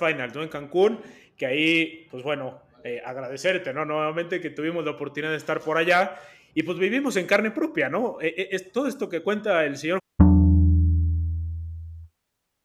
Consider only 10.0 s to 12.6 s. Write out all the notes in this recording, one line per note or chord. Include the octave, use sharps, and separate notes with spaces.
E2 F#3 D4